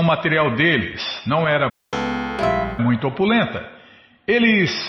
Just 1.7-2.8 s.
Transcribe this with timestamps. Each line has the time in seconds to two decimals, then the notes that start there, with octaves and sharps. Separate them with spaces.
1.93 C#2 B3 A4
2.39 A#1 G3 E4 F4 E5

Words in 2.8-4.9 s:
muito opulenta, eles